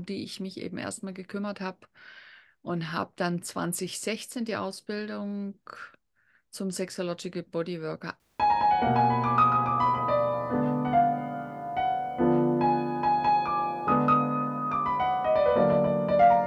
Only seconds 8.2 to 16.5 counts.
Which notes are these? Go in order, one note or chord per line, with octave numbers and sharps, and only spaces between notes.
G#5
A#5
G#5
F#5
B2 A#3 F#5
G#5
B5
D6
D#6
D#6
D6
B5
B5
D5
D3 G#3 B3
F#5
F5
F#5
D3 F3 B3
G#5
G#5
G#5
D6
D3 G#3 B3 D#6
D#6
D6
B5
F#5
D#5
D5
B4
D3 F#3 A#3 D5
D5
D5
D5
F5
A#5